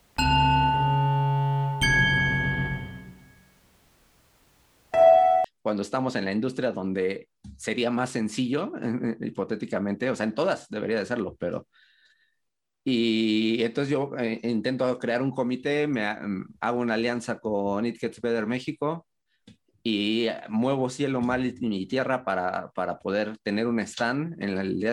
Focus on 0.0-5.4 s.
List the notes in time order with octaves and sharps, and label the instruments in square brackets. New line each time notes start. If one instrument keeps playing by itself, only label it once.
[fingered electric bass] C#2 C4 [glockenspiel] A5 F#6 F7
[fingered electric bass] C#3
[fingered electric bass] F#1 B1 C3 [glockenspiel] G#6 C#7 G7
[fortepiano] E5 [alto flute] F#5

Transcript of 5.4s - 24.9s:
cuando estamos en la industria donde sería más sencillo, hipotéticamente, o sea, en todas debería de serlo, pero... Y entonces yo eh, intento crear un comité, me hago una alianza con It Gets Better México y muevo cielo, mal y tierra para, para poder tener un stand en el día